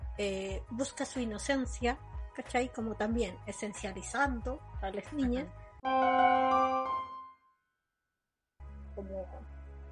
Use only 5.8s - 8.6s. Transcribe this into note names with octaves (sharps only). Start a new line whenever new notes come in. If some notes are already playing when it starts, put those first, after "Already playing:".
C4 G5
F#5
F#5
C6
D6
C6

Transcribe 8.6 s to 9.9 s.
como